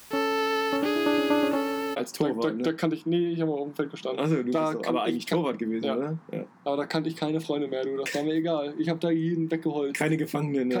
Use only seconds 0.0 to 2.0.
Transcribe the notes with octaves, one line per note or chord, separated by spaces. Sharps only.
C#4 A4
C#4
D4 G#4
E4
D4
C#4
D4
C#4
C#4 A4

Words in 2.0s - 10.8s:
Als Torwart, da, da, ne? da kannte ich. Nee, ich habe auf dem Feld gestanden. Also, du Da bist aber ich- eigentlich Torwart gewesen, Ja. oder? Ja. Aber da kannte ich keine Freunde mehr, du. Das war mir egal. Ich habe da jeden weggeholt. Keine Gefangenen, ne?